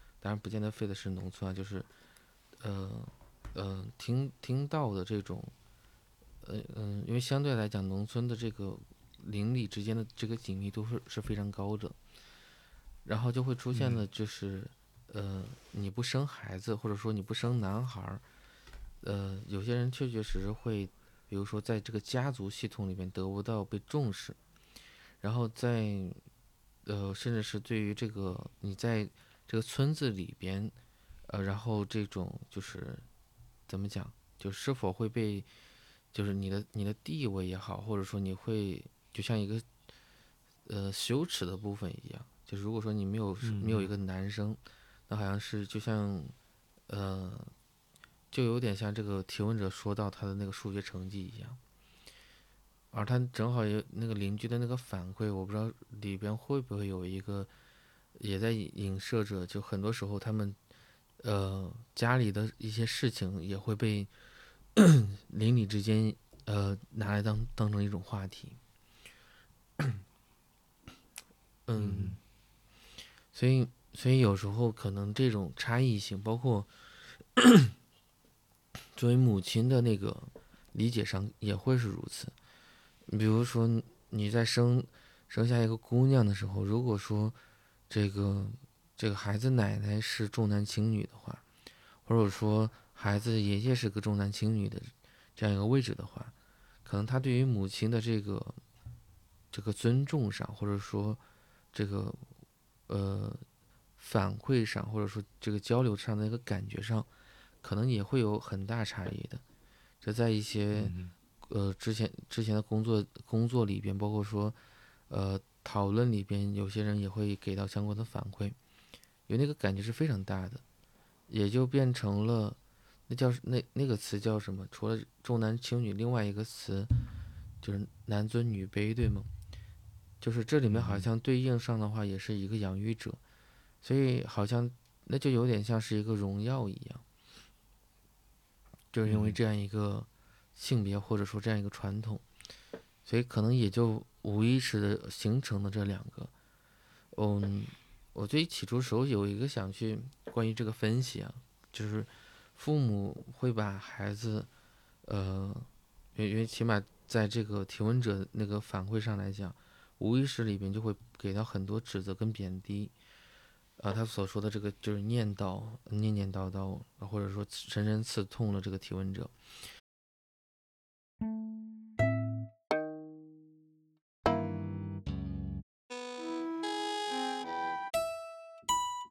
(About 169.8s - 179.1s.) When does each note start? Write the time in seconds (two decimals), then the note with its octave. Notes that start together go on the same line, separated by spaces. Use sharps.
171.21 A3
171.99 A2 C4 E5
172.71 D#3
174.26 G2 D#3 E3 A#3 E4
175.06 C#2 F#2
175.91 B3
176.21 E4
176.63 G#4
177.09 C4 G5
177.45 E2 G5 B5
177.94 E5
178.69 B5